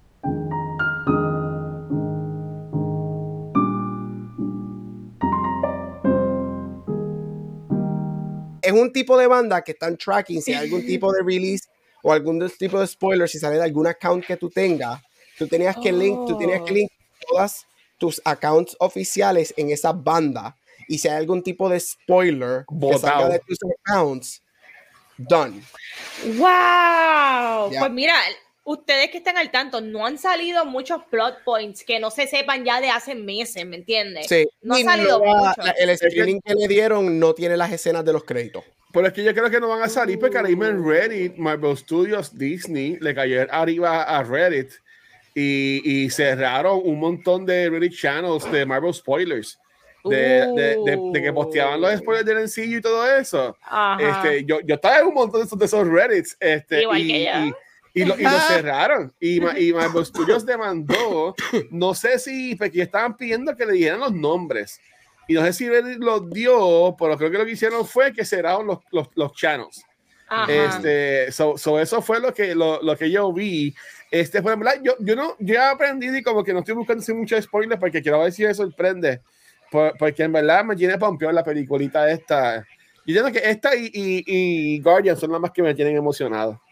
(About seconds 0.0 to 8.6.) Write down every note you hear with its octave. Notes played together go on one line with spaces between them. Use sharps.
F2 D#3 G#3 D4 G5
A#5
F6
F2 D#3 G#3 D4 D#6
G#2 D#3 G#3 D4
G#2 D#3 G#3 D4
A#2 G3 D4 D6
A#2 G3 D4
F2 C3 G3 A#5
C6
A#5
D5
F2 C3 G3 C5
D#3 G3 A#3 G#4
D#3 G3 A#3